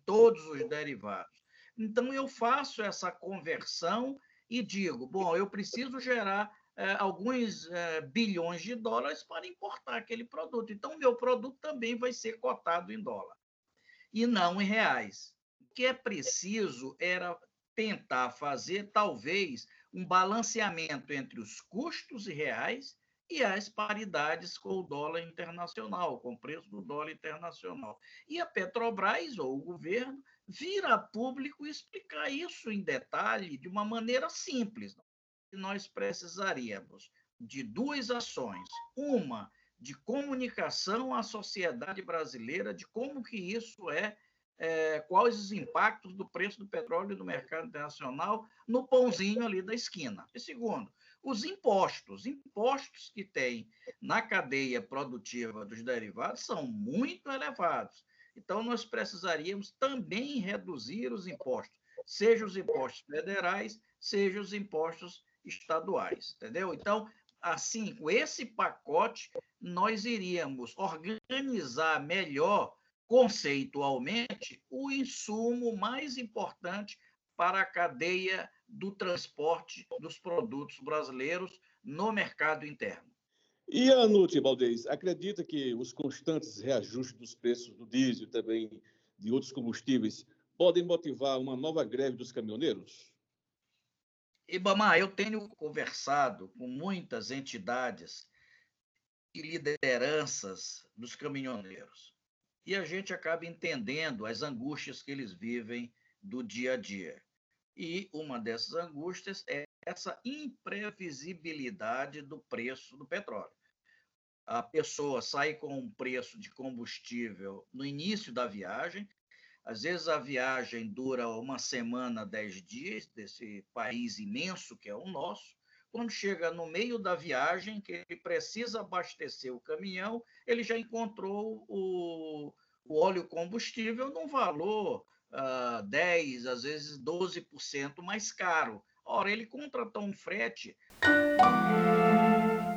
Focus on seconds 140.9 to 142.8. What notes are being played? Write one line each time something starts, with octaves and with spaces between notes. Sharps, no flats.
D4 F#6 A#6
D#3 F3 G#3 B3 F#5 D6
A3 A4 F5